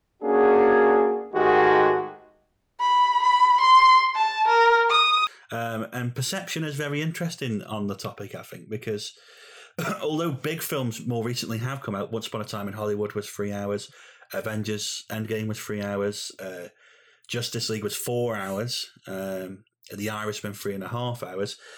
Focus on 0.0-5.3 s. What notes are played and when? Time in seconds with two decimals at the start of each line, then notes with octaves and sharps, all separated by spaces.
0.22 A#3 C#4 D4 F#4 G#4
1.34 G#2 D#3 G#3 A3 F#4 G4
2.80 B5
3.23 B5
3.61 C6
4.15 A5
4.48 A#4
4.90 D#6